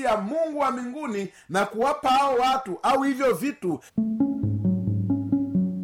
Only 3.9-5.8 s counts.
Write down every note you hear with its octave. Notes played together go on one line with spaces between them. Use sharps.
A3
C#4
G#2
F#3
G#2
C#4
C#4
F#3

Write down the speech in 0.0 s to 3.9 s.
ya mungu wa mbinguni na kuwapa hao watu au hivyo vitu